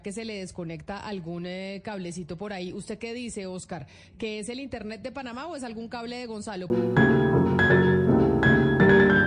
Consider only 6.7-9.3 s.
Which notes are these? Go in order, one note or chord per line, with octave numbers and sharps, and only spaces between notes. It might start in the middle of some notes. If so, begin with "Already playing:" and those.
Already playing: A#2 F#3 B3
D#2 C#3 F3 A3 G#6
F#2 C#3 F3 A#3
G#6
F#2 C#3 F#3 A#3 A6
C#2 C3 E3 A3
D#2 C#3 F3 A3 G#6
G2 D3 G3 A#3 A6
G#6
A6
G6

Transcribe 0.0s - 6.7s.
que se le desconecta algún eh, cablecito por ahí? ¿Usted qué dice, Oscar? ¿Que es el Internet de Panamá o es algún cable de Gonzalo?